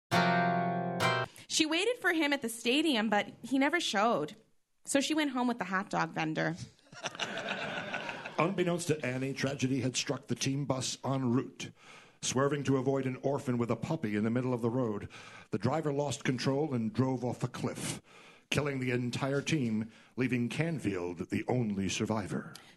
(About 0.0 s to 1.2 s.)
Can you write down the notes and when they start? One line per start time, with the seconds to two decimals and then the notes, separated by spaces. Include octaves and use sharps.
0.11 C3 F3 F#3 F#4 G4 A#4
1.00 B2 A#4 E5 G5 C6